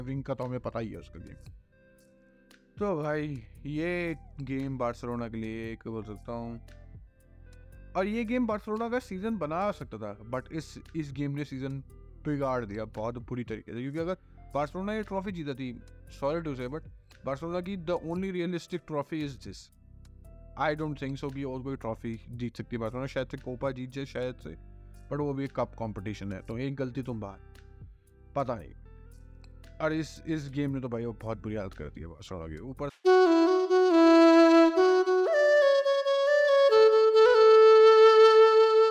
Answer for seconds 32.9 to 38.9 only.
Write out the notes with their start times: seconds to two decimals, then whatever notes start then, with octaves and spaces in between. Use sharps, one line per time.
33.05 F#4
33.26 E4
33.47 F#4
33.69 F#4
33.91 E4
34.76 F#4
35.06 F#4
35.27 E5
35.34 D5
35.62 C#5
35.84 C#5
36.05 C#5
36.27 D5
36.49 C#5
36.71 A4
36.91 A4
37.13 A4
37.26 B4
37.35 A4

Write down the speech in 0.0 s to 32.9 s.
विंग का तो हमें पता ही है उसका गेम तो भाई, ये गेम बार्सिलोना के लिए एक, बोल सकता हूँ और ये गेम बार्सिलोना का सीज़न बना सकता था बट इस इस गेम ने सीज़न बिगाड़ दिया बहुत बुरी तरीके से, क्योंकि अगर बार्सिलोना ये ट्रॉफी जीता थी सॉरी टू से बट बार्सिलोना की the only realistic trophy is this I don't think so कि और कोई ट्रॉफी जीत सकती है बार्सिलोना शायद से कोपा जीत जाए, शायद से बट वो भी एक कप कॉम्पिटिशन है तो एक गलती तुम बाहर पता नहीं। और इस इस गेम ने तो भाई वो बहुत बुरी हालत कर दी है ऊपर